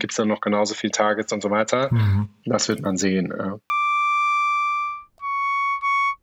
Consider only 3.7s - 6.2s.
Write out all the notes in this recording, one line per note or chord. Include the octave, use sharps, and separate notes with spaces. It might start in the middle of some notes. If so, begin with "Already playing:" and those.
Already playing: D6
C#6
C#6